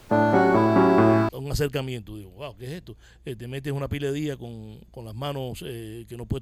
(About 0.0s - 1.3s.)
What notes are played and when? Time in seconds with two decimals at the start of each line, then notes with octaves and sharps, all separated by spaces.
0.11 A2 D4
0.33 F#3 C#4 F#4 G4
0.54 A2 E4
0.76 F#3 C#4 G4
0.98 A2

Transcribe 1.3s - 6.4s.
un acercamiento. Digo, wow, ¿qué es esto? Eh, te metes una pila de día con, con las manos eh, que no puedes